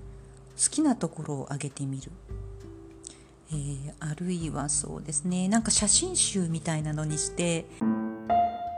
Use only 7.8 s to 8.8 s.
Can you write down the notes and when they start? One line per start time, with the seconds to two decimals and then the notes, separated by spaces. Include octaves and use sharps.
7.81 A2
8.30 F5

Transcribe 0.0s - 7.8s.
好きなところを挙げてみる、えー、あるいはそうですね。なんか写真集みたいなのにして